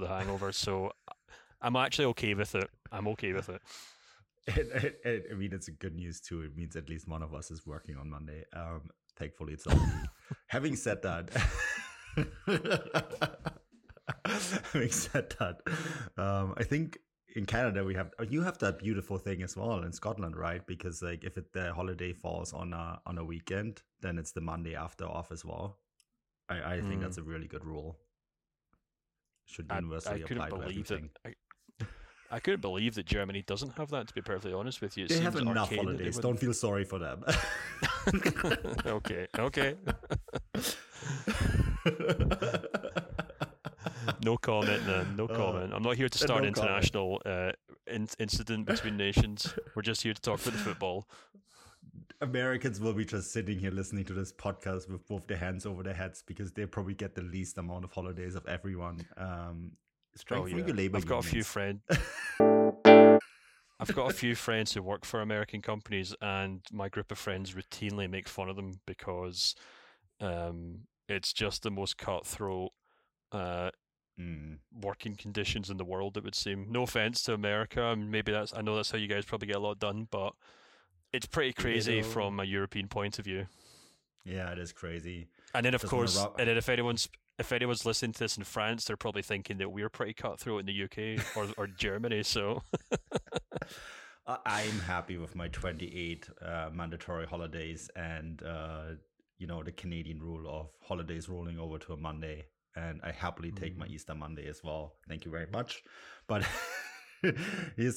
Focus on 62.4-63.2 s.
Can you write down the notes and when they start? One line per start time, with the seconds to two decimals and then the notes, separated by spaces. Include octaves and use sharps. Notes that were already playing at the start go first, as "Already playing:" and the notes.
Already playing: A2 A3 D4 G4
62.85 A2 A3 D4 G4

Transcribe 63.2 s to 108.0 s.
I've got a few friends who work for American companies, and my group of friends routinely make fun of them because um, it's just the most cutthroat uh, Mm. working conditions in the world. It would seem. No offense to America, and maybe that's. I know that's how you guys probably get a lot done, but it's pretty crazy know- from a European point of view. Yeah, it is crazy. And then, of wanna course, rob- and then if anyone's if anyone's listening to this in France, they're probably thinking that we're pretty cutthroat in the UK or or Germany. So. I'm happy with my 28 uh, mandatory holidays and uh, you know the Canadian rule of holidays rolling over to a Monday, and I happily take my mm. Easter Monday as well. Thank you very much. But here's